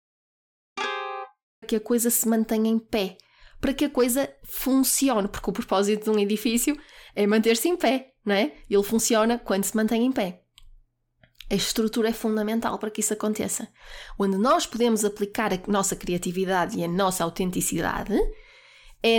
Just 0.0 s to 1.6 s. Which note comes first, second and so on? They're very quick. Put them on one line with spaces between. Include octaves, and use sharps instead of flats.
G4 G#4 C5